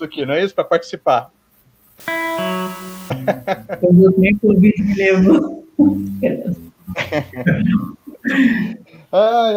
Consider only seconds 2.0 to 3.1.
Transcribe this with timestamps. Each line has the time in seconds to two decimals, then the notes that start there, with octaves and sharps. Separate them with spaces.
2.08 E4
2.38 F#3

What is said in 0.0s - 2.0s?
aqui, não é isso? Para participar.